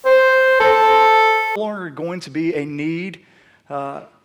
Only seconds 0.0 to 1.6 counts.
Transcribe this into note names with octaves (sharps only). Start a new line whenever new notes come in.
C5
A4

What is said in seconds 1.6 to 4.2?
longer going to be a need uh,